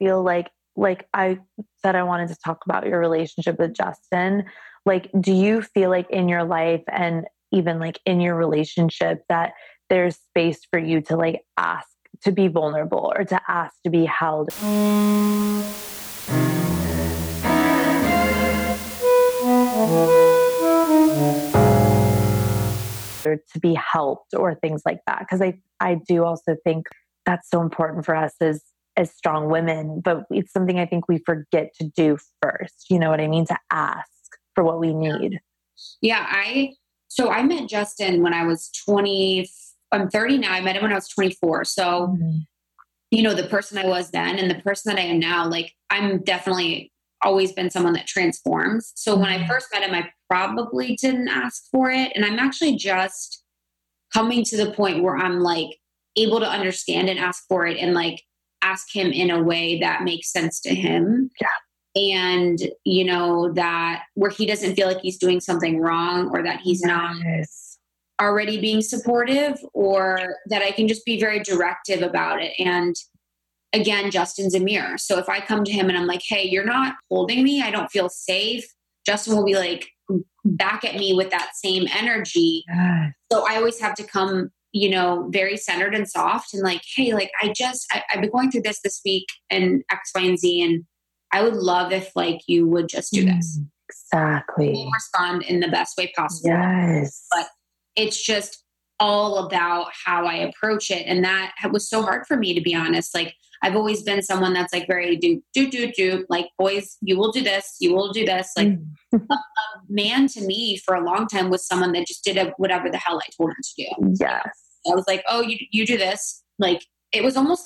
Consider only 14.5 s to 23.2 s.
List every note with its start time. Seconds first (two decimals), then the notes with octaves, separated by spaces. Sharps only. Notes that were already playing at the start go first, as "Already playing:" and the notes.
14.61 G#3
16.27 C3 D#3 F3
16.66 E2
17.42 E3 B3 C#4 D#4 E4
18.02 D#2 G#3 A3 C5 F5
19.02 B4
19.42 B3
19.72 A3
19.84 E3
20.06 B4
20.60 E4
20.86 D#4
21.10 D3
21.54 B1 G#2 G#4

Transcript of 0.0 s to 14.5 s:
feel like like I said I wanted to talk about your relationship with Justin? Like do you feel like in your life and even like in your relationship that there's space for you to like ask to be vulnerable or to ask to be held